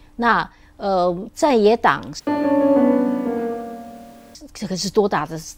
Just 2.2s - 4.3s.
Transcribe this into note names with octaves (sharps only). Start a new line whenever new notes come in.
D4
C#4
C#4
B3
A#3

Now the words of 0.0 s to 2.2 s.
那呃，在野党